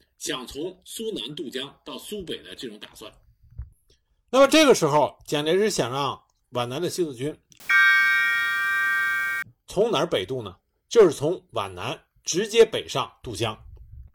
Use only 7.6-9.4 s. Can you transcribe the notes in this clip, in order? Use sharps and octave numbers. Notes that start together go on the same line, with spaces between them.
D6 F6 G6 A#6 C#7 D7